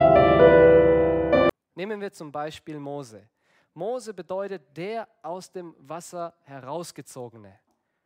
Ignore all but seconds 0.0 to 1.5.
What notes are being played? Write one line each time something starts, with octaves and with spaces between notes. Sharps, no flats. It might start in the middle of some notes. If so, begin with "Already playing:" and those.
Already playing: D2 C3 E3 A3 C4 E5 F5 G5
D5
B4
F3 C4 D5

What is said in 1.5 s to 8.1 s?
Nehmen wir zum Beispiel Mose. Mose bedeutet der aus dem Wasser herausgezogene.